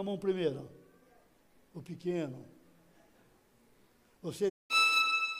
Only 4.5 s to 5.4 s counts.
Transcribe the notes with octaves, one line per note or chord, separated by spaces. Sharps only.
E6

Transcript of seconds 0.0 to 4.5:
mão primeiro? O pequeno. Você